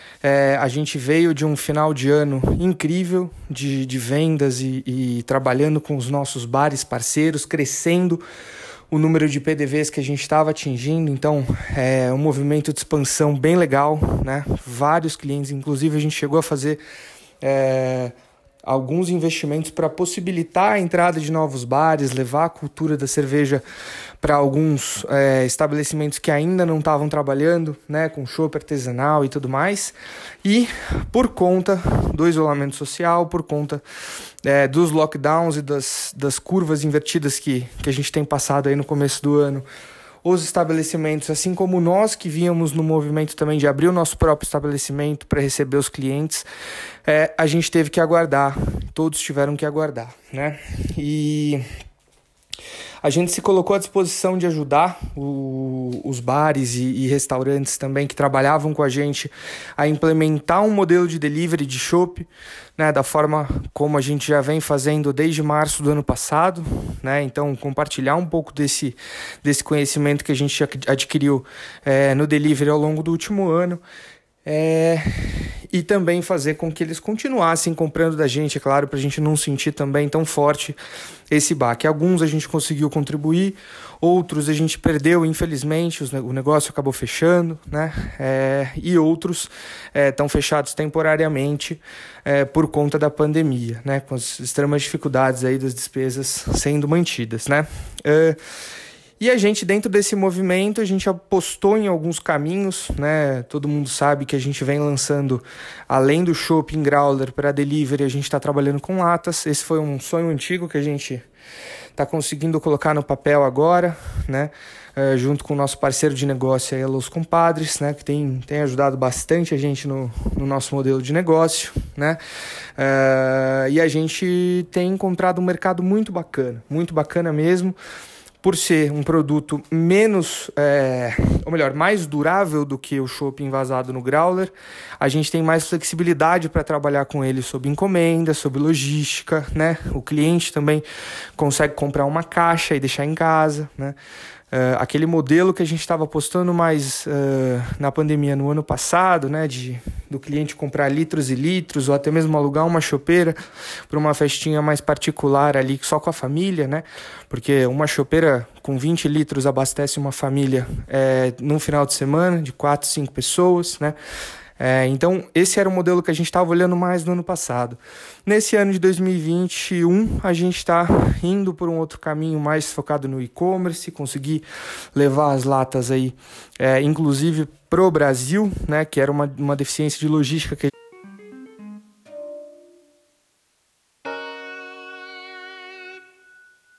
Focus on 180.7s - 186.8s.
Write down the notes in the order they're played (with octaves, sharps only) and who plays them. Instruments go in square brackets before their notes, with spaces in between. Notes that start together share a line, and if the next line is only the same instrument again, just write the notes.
[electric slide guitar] A#4
F#4
G3
G#4
C4
A4
G#3
[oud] D4 D#4 F4
[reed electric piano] C#4 A#4 D#5 [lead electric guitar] F#4 [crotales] F#6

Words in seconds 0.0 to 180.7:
Uh, a gente veio de um final de ano incrível de, de vendas e, e trabalhando com os nossos bares parceiros, crescendo o número de PDVs que a gente estava atingindo, então é um movimento de expansão bem legal, né? Vários clientes, inclusive a gente chegou a fazer é, alguns investimentos para possibilitar a entrada de novos bares, levar a cultura da cerveja para alguns é, estabelecimentos que ainda não estavam trabalhando, né, com chopp artesanal e tudo mais. E por conta do isolamento social, por conta é, dos lockdowns e das, das curvas invertidas que, que a gente tem passado aí no começo do ano, os estabelecimentos, assim como nós que víamos no movimento também de abrir o nosso próprio estabelecimento para receber os clientes, é, a gente teve que aguardar, todos tiveram que aguardar, né? E a gente se colocou à disposição de ajudar o, os bares e, e, restaurantes também que trabalhavam com a gente a implementar um modelo de delivery de chopp, né, da forma como a gente já vem fazendo desde março do ano passado, né? Então compartilhar um pouco desse, desse conhecimento que a gente adquiriu é, no delivery ao longo do último ano. É, e também fazer com que eles continuassem comprando da gente, é claro, para a gente não sentir também tão forte esse baque. Alguns a gente conseguiu contribuir, outros a gente perdeu, infelizmente, o negócio acabou fechando, né? É, e outros estão é, fechados temporariamente é, por conta da pandemia, né? Com as extremas dificuldades aí das despesas sendo mantidas, né? É, E a gente, dentro desse movimento, a gente apostou em alguns caminhos, né? Todo mundo sabe que a gente vem lançando, além do shopping growler para delivery, a gente está trabalhando com latas. Esse foi um sonho antigo que a gente está conseguindo colocar no papel agora, né? Uh, junto com o nosso parceiro de negócio, aí, a Los Compadres, né? Que tem, tem ajudado bastante a gente no, no nosso modelo de negócio, né? Uh, e a gente tem encontrado um mercado muito bacana, muito bacana mesmo por ser um produto menos, é, ou melhor, mais durável do que o chopp envasado no growler, a gente tem mais flexibilidade para trabalhar com ele sob encomenda, sob logística, né? O cliente também consegue comprar uma caixa e deixar em casa, né? Uh, aquele modelo que a gente estava apostando mais uh, na pandemia no ano passado, né, de do cliente comprar litros e litros ou até mesmo alugar uma chopeira para uma festinha mais particular ali só com a família, né, porque uma chopeira com 20 litros abastece uma família é, num final de semana de 4, 5 pessoas, né, é, então, esse era o modelo que a gente estava olhando mais no ano passado. Nesse ano de 2021, a gente está indo por um outro caminho mais focado no e-commerce, conseguir levar as latas aí, é, inclusive para o Brasil, né, que era uma, uma deficiência de logística que a